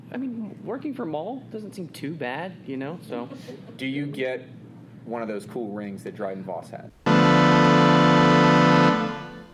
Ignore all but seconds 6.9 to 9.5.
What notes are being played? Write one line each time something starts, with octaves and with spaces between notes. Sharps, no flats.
D3 F3 A3 B3